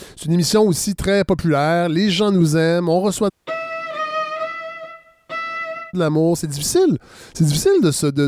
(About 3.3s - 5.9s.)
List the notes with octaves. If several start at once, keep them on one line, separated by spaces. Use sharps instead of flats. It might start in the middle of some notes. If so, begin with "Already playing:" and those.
E5
D#5
E5
E5